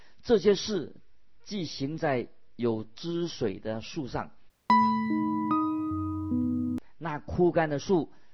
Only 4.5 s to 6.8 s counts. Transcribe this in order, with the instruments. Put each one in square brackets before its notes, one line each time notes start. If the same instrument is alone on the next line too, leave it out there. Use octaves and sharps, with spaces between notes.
[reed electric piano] A3 [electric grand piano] B5
[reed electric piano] D#4
[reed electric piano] D#4 [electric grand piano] D#6
[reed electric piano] F#2
B3